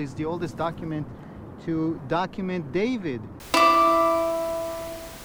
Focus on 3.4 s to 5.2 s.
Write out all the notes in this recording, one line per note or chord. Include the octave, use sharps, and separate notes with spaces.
E4 D6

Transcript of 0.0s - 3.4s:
is the oldest document to document David